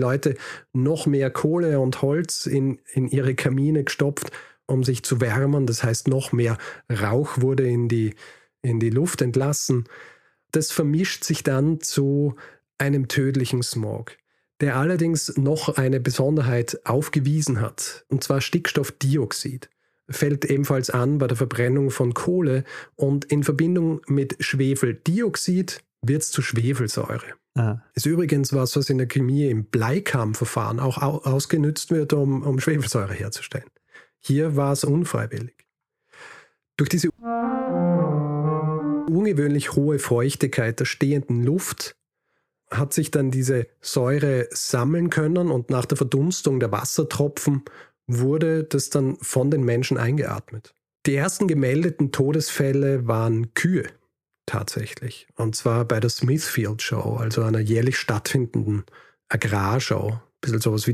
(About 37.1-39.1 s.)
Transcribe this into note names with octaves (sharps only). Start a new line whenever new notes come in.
A#3
C4
F3
D#3
D3
D#3
D#3
D4